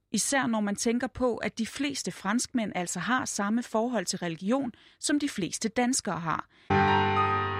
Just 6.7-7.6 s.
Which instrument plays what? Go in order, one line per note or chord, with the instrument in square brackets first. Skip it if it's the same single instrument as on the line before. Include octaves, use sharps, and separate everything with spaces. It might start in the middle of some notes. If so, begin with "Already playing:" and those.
Already playing: [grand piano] G2 D3 G3 G5
A#5
D#6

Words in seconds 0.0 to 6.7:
Især når man tænker på, at de fleste franskmænd altså har samme forhold til religion, som de fleste danskere har–